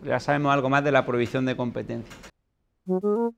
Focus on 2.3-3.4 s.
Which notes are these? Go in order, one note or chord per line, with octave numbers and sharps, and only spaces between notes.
F#3
G#3
A#3